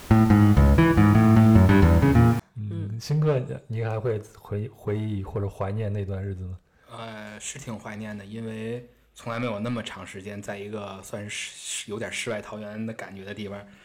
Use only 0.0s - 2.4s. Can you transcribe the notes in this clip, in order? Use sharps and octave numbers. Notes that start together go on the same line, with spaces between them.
A2
G#2
C#2
E3
G#2
A2
A2
F#2
G2
E2
C#3
A#2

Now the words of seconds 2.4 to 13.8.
嗯，新哥，你还会回回忆或者怀念那段日子吗？呃，是挺怀念的，因为从来没有那么长时间在一个算是有点世外桃源的感觉的地方